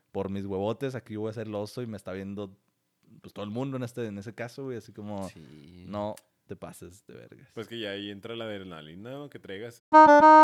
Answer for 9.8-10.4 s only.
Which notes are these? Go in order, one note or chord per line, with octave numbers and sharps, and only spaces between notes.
D#4
D4
D#4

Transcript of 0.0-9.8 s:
por mis huevotes, aquí voy a ser el oso y me está viendo, pues, todo el mundo en, este, en ese caso, güey, así como, Sí. no te pases de vergas. Pues que ya ahí entra la adrenalina ¿no? que traigas.